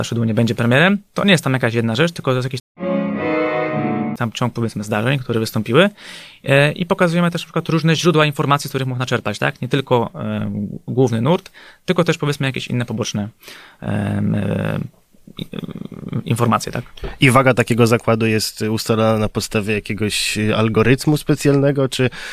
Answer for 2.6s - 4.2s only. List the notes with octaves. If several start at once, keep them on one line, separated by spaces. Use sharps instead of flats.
F3 G#3 C#4
D#3 F#4 A4 B4 C5 D#5
A#2 D3 D#3 G#3 A3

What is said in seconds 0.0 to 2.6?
Szydło nie będzie premierem, to nie jest tam jakaś jedna rzecz, tylko to jest jakiś